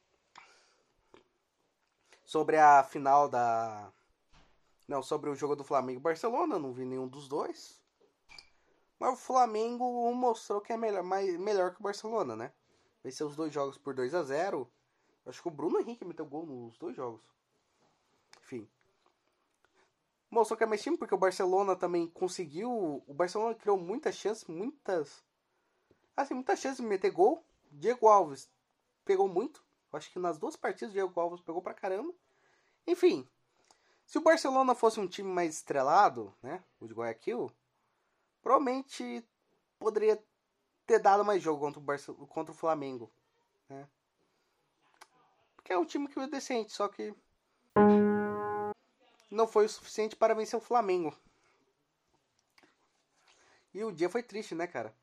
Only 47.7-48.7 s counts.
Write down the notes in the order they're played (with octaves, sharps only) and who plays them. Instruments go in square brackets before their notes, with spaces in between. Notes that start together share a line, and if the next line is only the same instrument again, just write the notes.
[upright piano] G#3